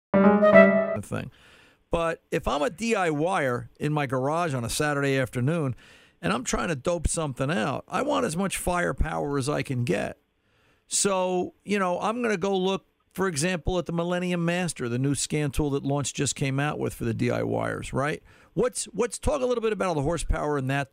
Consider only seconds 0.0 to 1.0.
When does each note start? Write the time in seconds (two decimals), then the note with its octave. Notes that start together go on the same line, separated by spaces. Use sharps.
0.14 G3
0.24 G#3
0.41 D#5
0.53 G3 E5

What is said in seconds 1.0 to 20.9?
of thing." But if I'm a DIYer in my garage on a Saturday afternoon and I'm trying to dope something out, I want as much firepower as I can get. So, you know, I'm going to go look, for example, at the Millennium Master, the new scan tool that Launch just came out with for the DIYers, right? What's what's talk a little bit about the horsepower in that